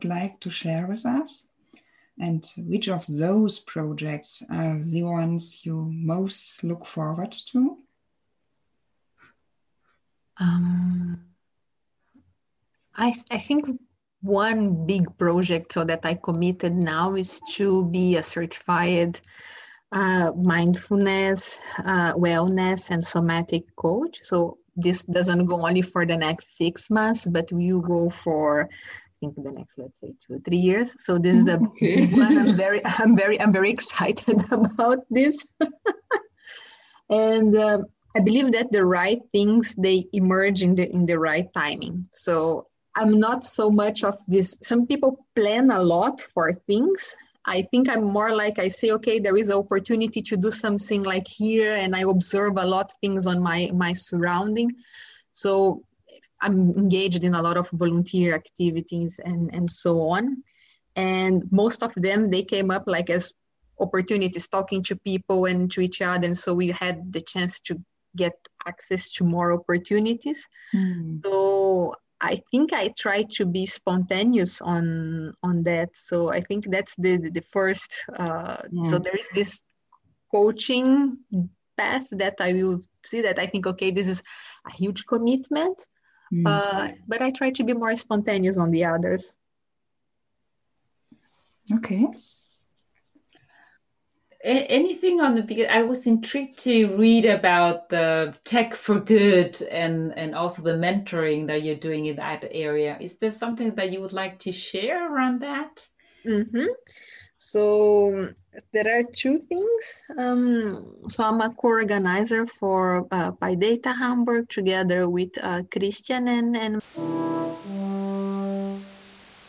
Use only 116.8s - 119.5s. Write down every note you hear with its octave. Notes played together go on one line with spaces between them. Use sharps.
B2 D#3 E3 G3 D4 E4
G3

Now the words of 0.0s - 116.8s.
like to share with us? And which of those projects are the ones you most look forward to? Um, I, I think one big project so that I committed now is to be a certified uh, mindfulness, uh, wellness, and somatic coach. So this doesn't go only for the next six months, but you go for I think the next let's say two or three years so this is a okay. one i'm very i'm very i'm very excited about this and uh, i believe that the right things they emerge in the in the right timing so i'm not so much of this some people plan a lot for things i think i'm more like i say okay there is an opportunity to do something like here and i observe a lot of things on my my surrounding so I'm engaged in a lot of volunteer activities and, and so on. And most of them, they came up like as opportunities, talking to people and to each other. And so we had the chance to get access to more opportunities. Mm. So I think I try to be spontaneous on on that. So I think that's the the, the first. Uh, yeah. So there is this coaching path that I will see that I think okay, this is a huge commitment, Mm. Uh, but I try to be more spontaneous on the others. Okay. Anything on the because I was intrigued to read about the tech for good and and also the mentoring that you're doing in that area. Is there something that you would like to share around that? Mm-hmm. So there are two things. Um, so I'm a co-organizer for uh, PyData Hamburg together with uh, Christian and, and